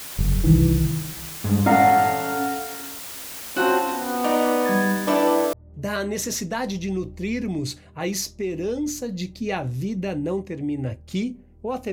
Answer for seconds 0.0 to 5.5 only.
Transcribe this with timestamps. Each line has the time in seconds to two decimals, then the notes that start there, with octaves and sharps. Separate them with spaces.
0.19 F#1
0.44 C2 D#3 E3
1.44 G2 G#3
1.66 C#4 A4 F5 F#5 A#5
3.56 C4 C#4 F4 F#4 A5
3.90 B3
4.24 D#4 D5
4.66 G3 G#6 A6
5.07 D4 E4 A4 B4 D5 G5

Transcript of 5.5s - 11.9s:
da necessidade de nutrirmos a esperança de que a vida não termina aqui, ou até